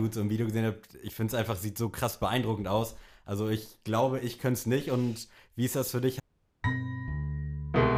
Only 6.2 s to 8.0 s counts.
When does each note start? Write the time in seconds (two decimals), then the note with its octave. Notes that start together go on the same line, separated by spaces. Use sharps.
6.64 G2 B2 C4 B5 A#6
7.08 D2
7.74 C2 B2 G#3